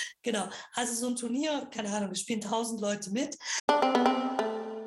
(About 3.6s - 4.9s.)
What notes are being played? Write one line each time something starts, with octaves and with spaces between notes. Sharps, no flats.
D4
C4
B3
C4
A3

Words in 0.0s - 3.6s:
Genau. Also so ein Turnier, keine Ahnung, es spielen tausend Leute mit